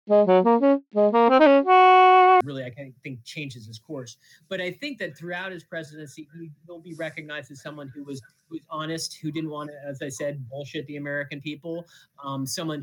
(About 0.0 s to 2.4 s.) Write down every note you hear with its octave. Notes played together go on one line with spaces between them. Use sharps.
G#3
F#3
A#3
C#4
G#3
A#3
C4
D#4
C#4
F#4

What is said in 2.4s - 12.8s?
Really, I think changes his course. But I think that throughout his presidency, he will be recognized as someone who was who's honest, who didn't want to, as I said, bullshit the American people. Um, someone